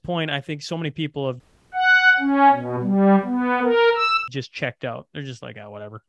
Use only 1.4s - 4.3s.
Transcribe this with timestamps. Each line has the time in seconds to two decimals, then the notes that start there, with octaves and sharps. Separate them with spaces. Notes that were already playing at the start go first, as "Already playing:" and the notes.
1.74 F#5
2.19 C#4
2.52 B2
2.81 G3
3.24 B3
3.63 A#4
3.96 E6